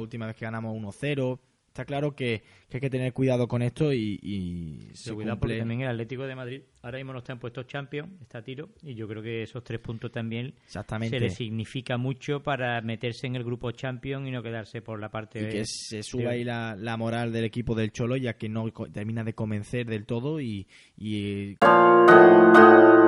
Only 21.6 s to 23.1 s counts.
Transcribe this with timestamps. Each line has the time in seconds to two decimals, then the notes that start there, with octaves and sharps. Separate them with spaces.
21.61 A#2 F3 C#5 F5
22.08 A2 F3 D#5 F#5
22.54 A2 F3 D#5 F#5